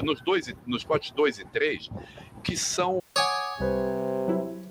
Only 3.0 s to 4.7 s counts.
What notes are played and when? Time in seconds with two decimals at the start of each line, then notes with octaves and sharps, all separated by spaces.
3.16 C#5 F#5 G#5 D6 D#6
3.60 C2 C3 G3 B4 C5
4.28 F#3 E4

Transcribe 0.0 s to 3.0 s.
nos, dois, nos potes 2 e 3 que são